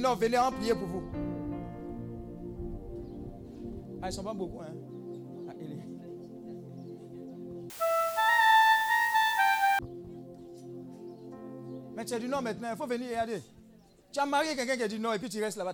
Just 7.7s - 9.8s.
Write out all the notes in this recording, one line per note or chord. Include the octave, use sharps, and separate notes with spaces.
E5
A5
A#5
A5
A#5
A5
G5
G5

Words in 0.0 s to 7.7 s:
nord, venez en prier pour vous. Ah, ils ne sont pas beaucoup, hein Ah,